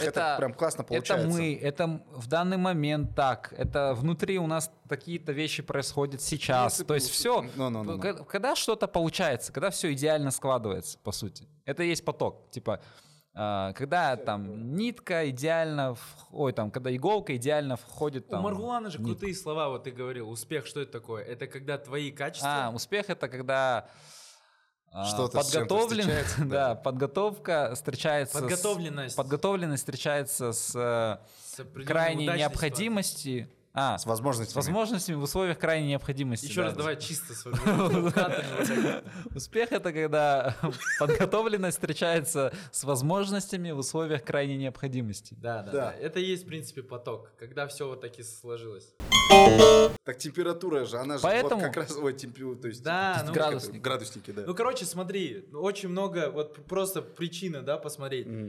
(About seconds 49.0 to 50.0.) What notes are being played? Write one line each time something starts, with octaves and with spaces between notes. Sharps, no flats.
C6 C#6
G3 D#4 G5 C6 D#6
A2
A3 D4 D#4 A4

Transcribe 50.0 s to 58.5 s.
Так температура же, она же Поэтому- вот как раз вот температура, то есть Да, как ну- Градусник. градусники, да. Ну, короче, смотри, очень много, вот просто причины, да, посмотреть.